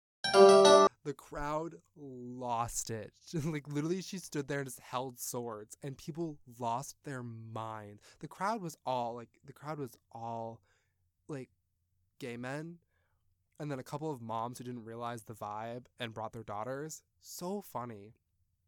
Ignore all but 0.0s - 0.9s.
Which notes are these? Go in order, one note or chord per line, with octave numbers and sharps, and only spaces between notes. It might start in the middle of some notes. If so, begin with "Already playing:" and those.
G5
G3 F5
E5
D4 E5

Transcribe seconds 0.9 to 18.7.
The crowd lost it. like literally she stood there and just held swords and people lost their mind. The crowd was all like the crowd was all like gay men and then a couple of moms who didn't realize the vibe and brought their daughters. So funny.